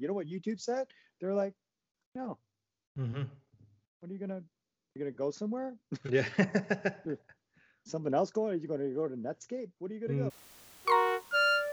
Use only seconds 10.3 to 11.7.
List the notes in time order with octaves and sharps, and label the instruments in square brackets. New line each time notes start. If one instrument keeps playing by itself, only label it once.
[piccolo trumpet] F#4 [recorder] A#4 [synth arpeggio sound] A#5 C6 C#6
[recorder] D5 [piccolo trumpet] F6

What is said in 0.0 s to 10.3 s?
You know what YouTube said? They're like, "No. Mm-hmm. What are you gonna? You gonna go somewhere? Yeah. Something else going? Are you to go to Netscape? What are you going to go?